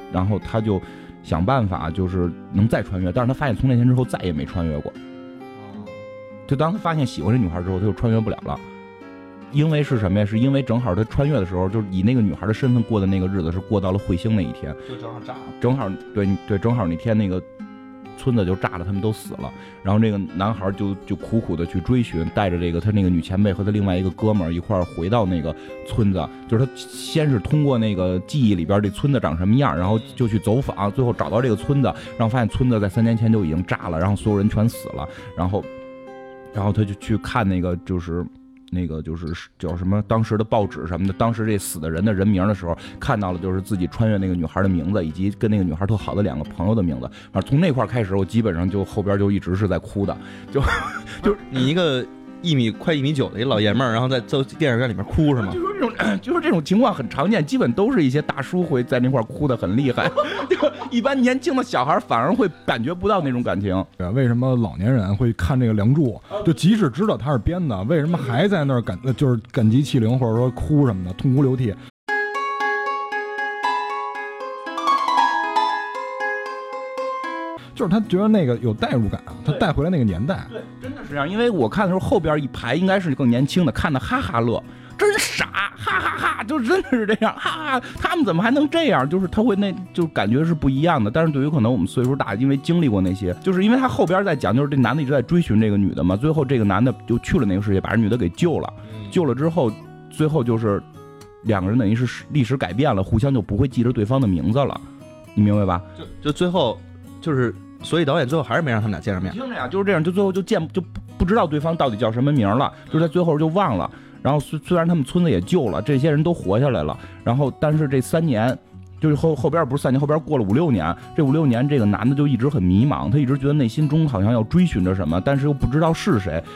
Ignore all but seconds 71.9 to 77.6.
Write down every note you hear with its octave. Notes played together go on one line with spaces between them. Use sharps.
G#4
C#5
G#4
C#5
G#4
G#4
G#4 A5 B5
C#5
G#4
C5
E4
D6
E4 C#6
C6
B5
E4 G#5 A#5
G#4
A5 B5
G#4
C5
G#4
C5
C5
C5
E4